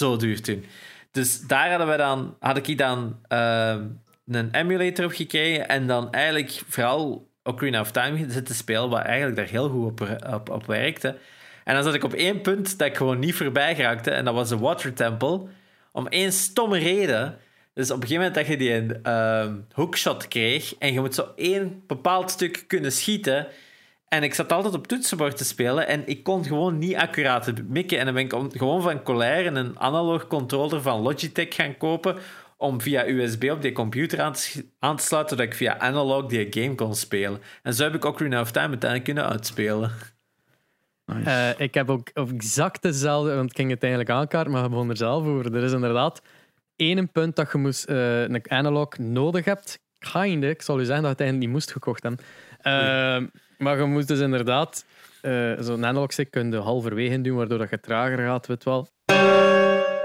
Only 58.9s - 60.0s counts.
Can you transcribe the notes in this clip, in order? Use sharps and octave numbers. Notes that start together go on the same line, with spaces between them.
G3 C#5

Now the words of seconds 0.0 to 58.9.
zo duur toen. Dus daar hadden we dan, had ik dan ehm, een emulator op gekregen en dan eigenlijk vooral Ocarina of Time zitten spelen, wat eigenlijk daar heel goed op, op, op werkte. En dan zat ik op één punt dat ik gewoon niet voorbij geraakte en dat was de Water Temple. Om één stomme reden. Dus op een gegeven moment dat je die een ehm, hookshot kreeg en je moet zo één bepaald stuk kunnen schieten. En ik zat altijd op toetsenbord te spelen en ik kon gewoon niet accuraat mikken. En dan ben ik gewoon van Colair een analog controller van Logitech gaan kopen om via USB op die computer aan te, sch- aan te sluiten, zodat ik via analog die game kon spelen. En zo heb ik Ocarina of Time uiteindelijk kunnen uitspelen. Nice. Eh, ik heb ook exact dezelfde, want ik ging het eigenlijk aankaarten, maar je begon er zelf over. Er is inderdaad één punt dat je moest, eh, een analog nodig hebt. Kinder, ik zal u zeggen dat je het eigenlijk niet moest gekocht hebben. Eh, maar je moest dus inderdaad eh, zo'n analog stick kun je halverwege doen, waardoor dat je trager gaat, weet wel.